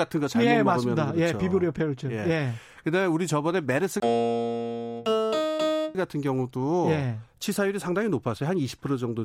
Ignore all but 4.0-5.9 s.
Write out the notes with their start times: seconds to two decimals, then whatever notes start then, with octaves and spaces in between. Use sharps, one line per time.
4.02 A#2
5.06 A3
5.33 D#4
5.60 D#4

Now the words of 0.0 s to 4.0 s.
같은 거 잘못 예, 먹으면 맞습니다. 그렇죠. 예, 비브리오 페울증. 예. 예. 그다음에 우리 저번에 메르스